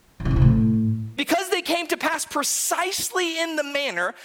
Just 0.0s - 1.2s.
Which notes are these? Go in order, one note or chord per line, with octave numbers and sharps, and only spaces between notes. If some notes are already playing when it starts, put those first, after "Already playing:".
D#3
D3
G2
C3
A2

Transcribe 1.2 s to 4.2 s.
because they came to pass precisely in the manner